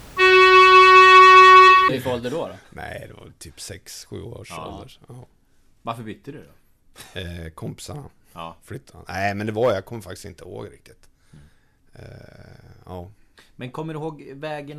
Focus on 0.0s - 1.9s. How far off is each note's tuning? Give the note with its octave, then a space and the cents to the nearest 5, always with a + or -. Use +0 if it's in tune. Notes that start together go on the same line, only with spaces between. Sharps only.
F#4 +15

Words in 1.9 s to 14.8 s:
vi för ålder då? då? Nej, det var typ 6-7 års Ja. ålder. Ja. Varför bytte du då? Eh, kompisarna Ja. flyttade. Nej, men det var jag kommer faktiskt inte ihåg riktigt. Mm. Eh, ja. Men kommer du ihåg vägen